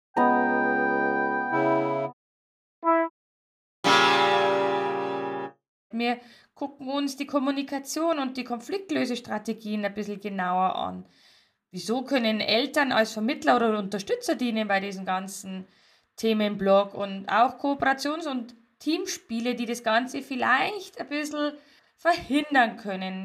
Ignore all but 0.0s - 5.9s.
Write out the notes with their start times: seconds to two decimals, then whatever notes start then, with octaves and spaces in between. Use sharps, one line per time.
0.17 C#2 B3 D#5 G5 A#5
1.52 C#3 E4
2.83 E4
3.84 A#2 C#3 G3